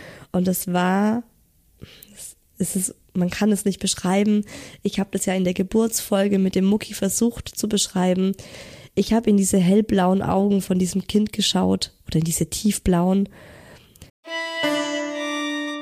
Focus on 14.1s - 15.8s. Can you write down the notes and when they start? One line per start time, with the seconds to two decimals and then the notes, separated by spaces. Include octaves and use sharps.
14.27 E4 B5
14.63 D4
15.12 A#5 D6